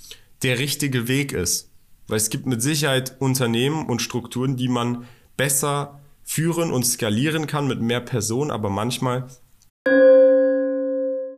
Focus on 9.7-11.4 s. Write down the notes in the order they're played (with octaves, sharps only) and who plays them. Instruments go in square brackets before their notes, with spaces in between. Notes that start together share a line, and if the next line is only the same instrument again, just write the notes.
[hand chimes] C#4 C5 G#6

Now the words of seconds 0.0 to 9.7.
der richtige Weg ist. Weil es gibt mit Sicherheit Unternehmen und Strukturen, die man besser führen und skalieren kann mit mehr Personen, aber manchmal